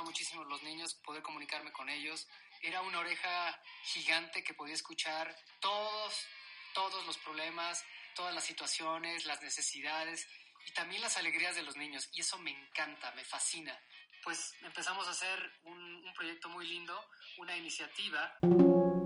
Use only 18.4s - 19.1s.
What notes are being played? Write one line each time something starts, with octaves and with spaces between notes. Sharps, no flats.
F3
F#3
C#4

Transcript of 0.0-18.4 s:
muchísimo los niños, poder comunicarme con ellos. Era una oreja gigante que podía escuchar todos, todos los problemas, todas las situaciones, las necesidades y también las alegrías de los niños. Y eso me encanta, me fascina pues empezamos a hacer un, proyecto muy lindo, una iniciativa,